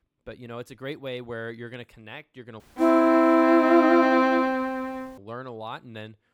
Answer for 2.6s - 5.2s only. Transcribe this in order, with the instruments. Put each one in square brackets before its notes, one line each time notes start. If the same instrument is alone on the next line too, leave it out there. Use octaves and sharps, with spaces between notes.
[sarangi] C4 [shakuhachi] E4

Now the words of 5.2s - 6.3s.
learn a lot, and then